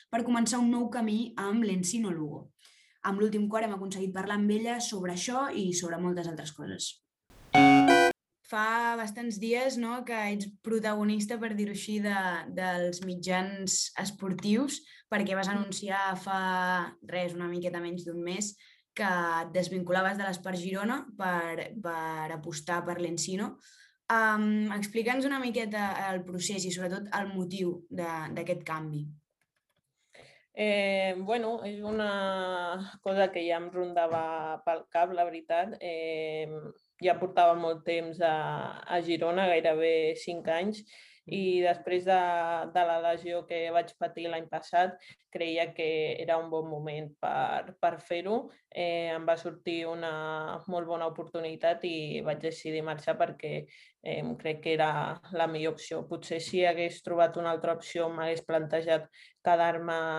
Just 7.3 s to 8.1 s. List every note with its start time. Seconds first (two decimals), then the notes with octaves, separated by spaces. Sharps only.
7.55 C#3 C#4 F#5
7.88 F4 B4 G5